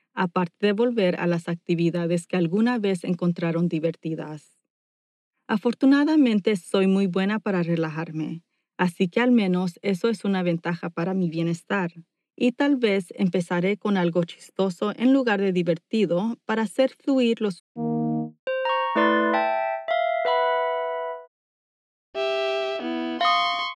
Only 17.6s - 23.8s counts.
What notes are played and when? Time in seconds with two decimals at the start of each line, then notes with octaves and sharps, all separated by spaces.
17.76 D#3 A#3
18.47 C5
18.65 A#5 C#6
18.95 A3 E4 B4 D5 C6 A6
19.33 E5 G5 A5
19.88 E5 F5
20.25 B4 E5 F#5 B5
22.16 G4 E5
22.82 B3 E4
23.21 F5 C6 C#6 D#6